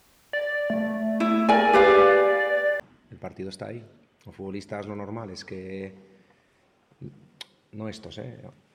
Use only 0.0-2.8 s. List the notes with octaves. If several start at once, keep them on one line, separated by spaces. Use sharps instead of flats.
D5
A3
E4
A#4 D5 G#5
G4 B4 F5